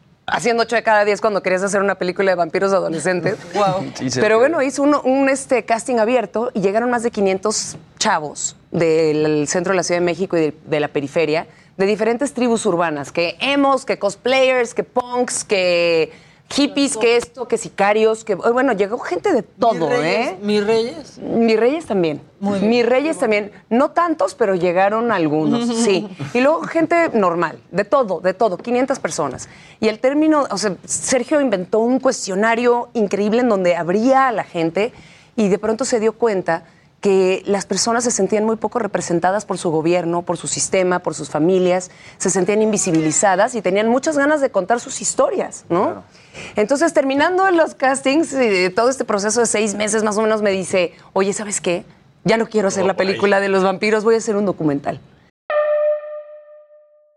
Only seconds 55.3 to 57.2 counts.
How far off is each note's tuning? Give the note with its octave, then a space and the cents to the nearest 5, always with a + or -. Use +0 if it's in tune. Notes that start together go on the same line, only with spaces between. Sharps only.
D5 +35